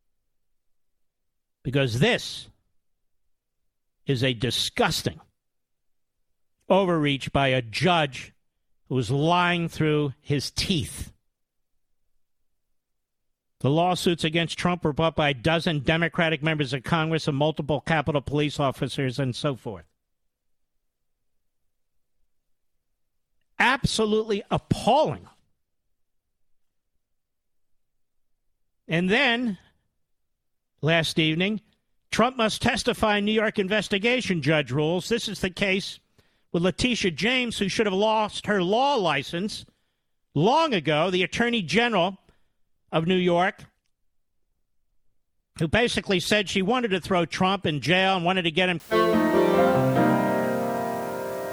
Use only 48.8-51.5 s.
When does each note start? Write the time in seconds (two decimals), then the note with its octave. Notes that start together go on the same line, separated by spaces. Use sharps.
48.91 F3 A3
49.13 A3 D#4
49.33 F3 G3
49.54 C4 F4
49.75 C3
49.95 G3 A#3 D#4